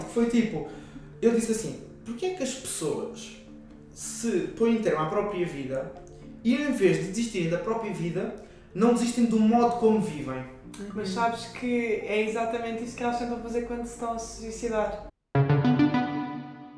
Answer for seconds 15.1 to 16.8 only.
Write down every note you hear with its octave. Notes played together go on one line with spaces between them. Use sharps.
C#3
D3
B3
D4
B3